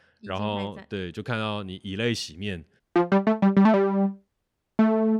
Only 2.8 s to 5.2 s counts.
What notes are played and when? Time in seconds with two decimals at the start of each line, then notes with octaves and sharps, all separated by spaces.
2.96 F3
3.12 G3
3.27 A3
3.42 G3
3.57 G3
3.65 A3
3.74 G3
4.79 A3